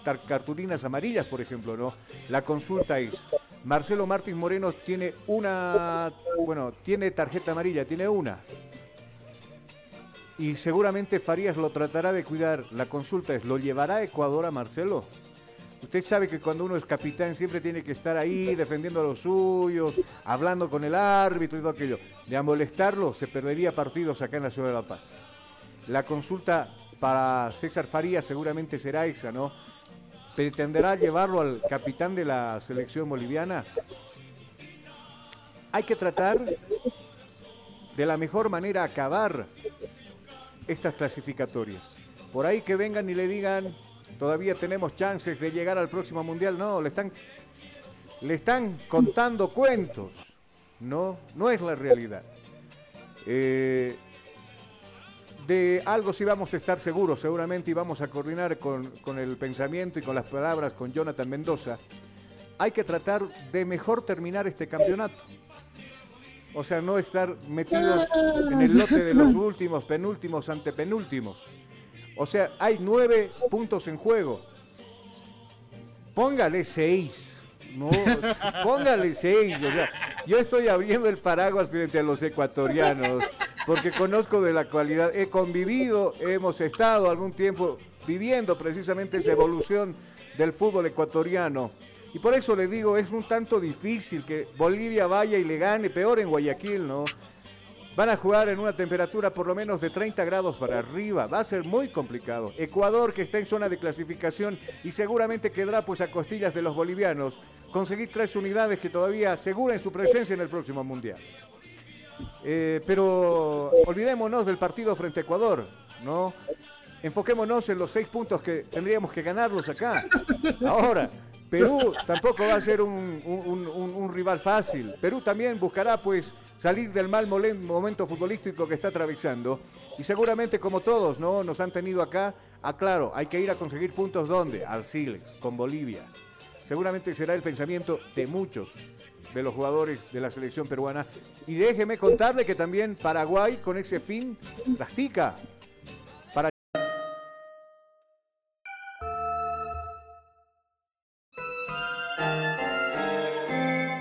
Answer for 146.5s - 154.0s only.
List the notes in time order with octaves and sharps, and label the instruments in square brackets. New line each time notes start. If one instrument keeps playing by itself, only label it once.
[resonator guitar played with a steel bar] D#5
[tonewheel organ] G5 F#6
[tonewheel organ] D#2 A4 [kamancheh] F5 E6
[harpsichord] B4 [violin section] E6
[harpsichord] B4 C#6 D#6 [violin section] F5 F6 G6
[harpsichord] D#3 E4 G4 [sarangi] A5
[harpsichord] F#2 C4 [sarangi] E5 [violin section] F6 C7
[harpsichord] D3 G3 [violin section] D#4 A#4 G#6
[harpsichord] A1 [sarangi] C4 [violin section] A6 C7 C#7